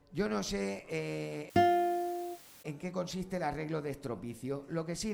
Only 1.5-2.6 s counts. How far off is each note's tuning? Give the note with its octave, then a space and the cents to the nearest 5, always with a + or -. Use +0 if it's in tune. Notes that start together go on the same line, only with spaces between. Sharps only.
F4 +5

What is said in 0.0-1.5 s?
Yo no sé eh,